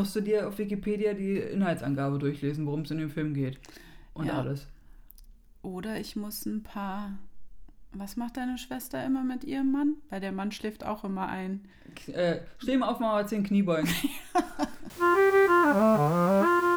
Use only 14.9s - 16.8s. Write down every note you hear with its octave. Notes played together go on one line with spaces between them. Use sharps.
F4
G4
G4
F4
D4
G3
A3
D3
F3
G3
F4
F4